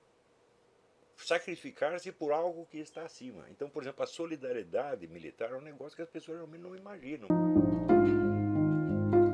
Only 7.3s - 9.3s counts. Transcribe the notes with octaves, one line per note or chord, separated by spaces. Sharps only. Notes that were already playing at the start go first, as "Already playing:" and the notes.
Already playing: F3 D#4
A#1
G#2 F4
G#1
D#3
G#1
F4